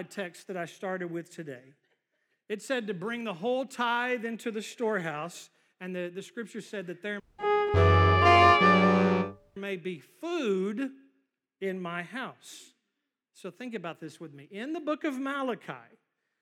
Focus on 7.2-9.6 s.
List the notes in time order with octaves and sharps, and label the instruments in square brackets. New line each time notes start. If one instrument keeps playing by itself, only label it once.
[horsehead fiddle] G#4
[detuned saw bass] F#2 [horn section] E3 [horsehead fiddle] G#4 D5
[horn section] A#3 F4
[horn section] G2 [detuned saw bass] F#3